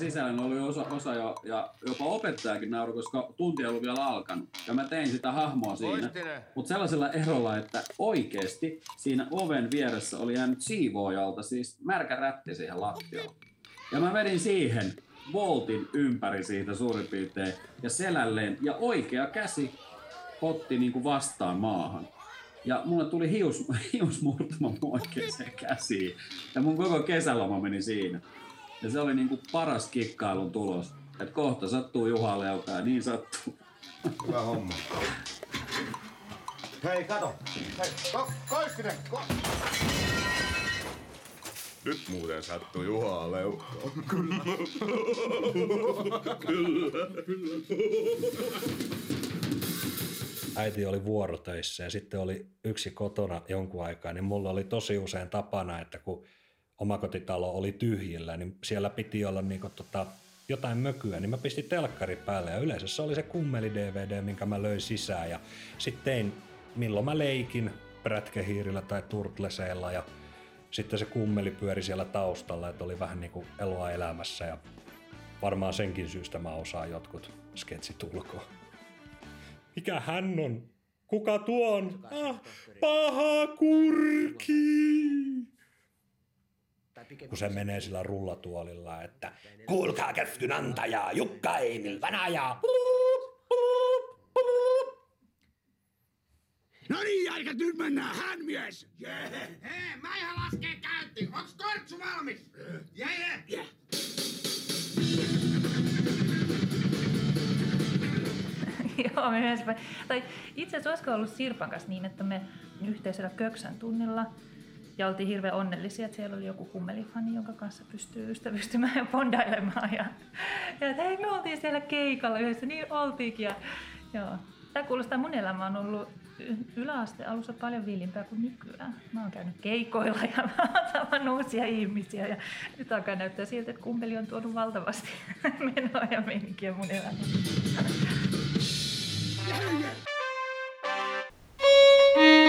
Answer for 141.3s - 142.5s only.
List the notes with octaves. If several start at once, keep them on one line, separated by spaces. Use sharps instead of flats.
C#5
D#4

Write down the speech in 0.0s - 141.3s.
sisällä, ne oli osa, osa jo, ja jopa opettajakin nauroi, koska tunti ei ollut vielä alkanut. Ja mä tein sitä hahmoa siinä. Mutta sellaisella erolla, että oikeesti siinä oven vieressä oli jäänyt siivoojalta siis märkä rätti siihen lattialle. Ja mä vedin siihen voltin ympäri siitä suurin piirtein ja selälleen. Ja oikea käsi otti niin kuin vastaan maahan. Ja mulle tuli hius, hiusmurtuma mun oikeaan käsiin. Ja mun koko kesäloma meni siinä. Ja se oli niin kuin paras kikkailun tulos. Että kohta sattuu Juha Leuka ja niin sattuu. Hyvä homma. Hei, kato. Hei, ko- Koistinen! Ko- Nyt muuten sattuu Juha leukkoon. Kyllä. Kyllä, kyllä. Äiti oli vuorotöissä ja sitten oli yksi kotona jonkun aikaa, niin mulla oli tosi usein tapana, että kun omakotitalo oli tyhjillä, niin siellä piti olla niin tota, jotain mökyä, niin mä pistin telkkari päälle ja yleensä se oli se kummeli-DVD, minkä mä löin sisään ja sitten tein, milloin mä leikin prätkehiirillä tai turtleseilla ja sitten se kummeli pyöri siellä taustalla, että oli vähän niin kuin eloa elämässä ja varmaan senkin syystä mä osaan jotkut sketsit ulkoa. Mikä hän on? Kuka tuo on? Ah, paha kurki! Kun se menee sillä rullatuolilla, että kuulkaa käskyn antajaa, Jukka Emil Vanaja. No niin, nyt mennään hän mies! Jee! Hei, mä ihan laskee käyntiin. Onks kortsu valmis? Jee, jee! Yeah. Joo, me yhdessä, tai itse asiassa olisiko ollut Sirpan kanssa niin, että me yhteisellä köksän tunnilla ja oltiin hirveän onnellisia, että siellä oli joku kummelifani, jonka kanssa pystyy ystävystymään ja bondailemaan. Ja, ja että hei, me oltiin siellä keikalla yhdessä, niin oltiinkin. Ja, joo. Tämä kuulostaa, mun elämä on ollut y- yläasteen alussa paljon villimpää kuin nykyään. Mä oon käynyt keikoilla ja mä oon tavannut uusia ihmisiä ja nyt alkaa näyttää siltä, että kumpeli on tuonut valtavasti menoa ja meininkiä mun elämään.